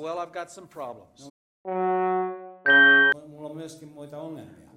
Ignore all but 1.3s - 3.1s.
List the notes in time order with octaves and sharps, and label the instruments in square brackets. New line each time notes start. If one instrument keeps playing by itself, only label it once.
[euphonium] F#3
[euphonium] C#3 [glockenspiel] G6 A#6 G7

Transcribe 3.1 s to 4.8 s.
No, mulla on myöskin muita ongelmia.